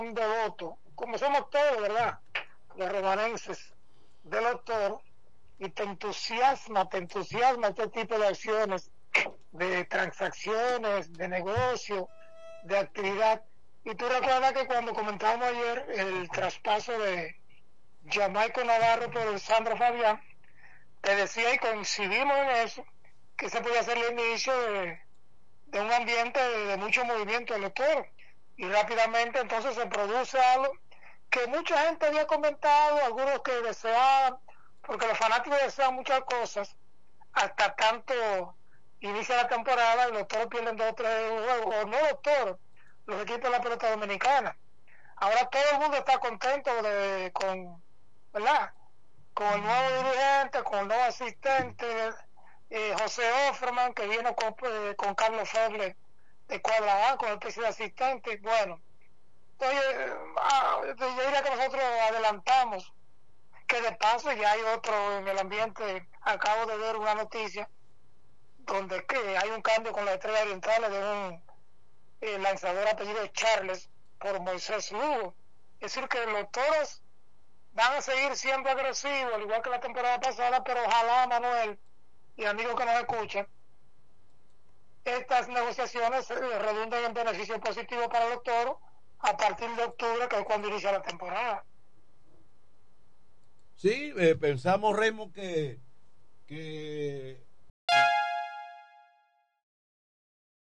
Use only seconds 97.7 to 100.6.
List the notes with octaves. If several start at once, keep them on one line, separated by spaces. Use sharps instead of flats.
F5 G#5